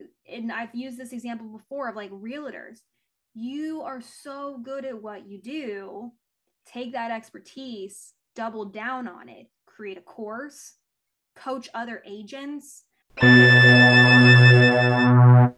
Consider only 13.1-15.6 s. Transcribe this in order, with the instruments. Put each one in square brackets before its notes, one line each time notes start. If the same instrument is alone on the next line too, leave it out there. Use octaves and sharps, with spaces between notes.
[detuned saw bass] B2 [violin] A6 E7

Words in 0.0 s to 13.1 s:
and i've used this example before of like realtors. You are so good at what you do take that expertise double down on it create a course coach other agents